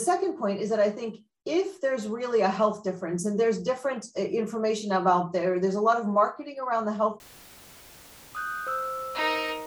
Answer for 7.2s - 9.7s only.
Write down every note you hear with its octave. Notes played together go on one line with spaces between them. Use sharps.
D#6 F#6 G6
C5 E6
D#4 A#4